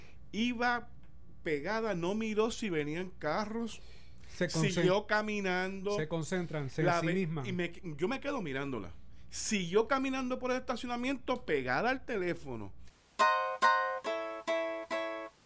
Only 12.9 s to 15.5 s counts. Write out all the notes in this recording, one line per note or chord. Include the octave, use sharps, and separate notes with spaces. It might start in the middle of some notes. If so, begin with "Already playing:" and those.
C5 D#5 F#5 A#5
C5 D#5 F#5 A#5
E4 A4 C#5
E4 A4 C#5
E4 A4 C#5